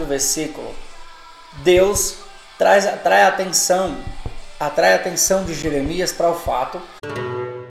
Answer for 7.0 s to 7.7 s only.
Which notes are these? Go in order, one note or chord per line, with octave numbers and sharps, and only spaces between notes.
D3
C#3
B2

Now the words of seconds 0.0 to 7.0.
do versículo, Deus traz, atrai atenção, atrai a atenção de Jeremias para o fato